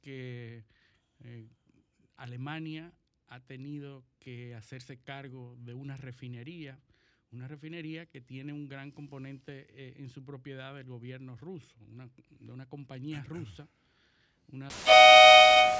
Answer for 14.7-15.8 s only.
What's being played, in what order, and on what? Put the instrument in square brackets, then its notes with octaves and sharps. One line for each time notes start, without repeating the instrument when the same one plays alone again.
[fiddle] D#5 F#5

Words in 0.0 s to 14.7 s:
que eh, Alemania ha tenido que hacerse cargo de una refinería, una refinería que tiene un gran componente eh, en su propiedad del gobierno ruso, una, de una compañía rusa, una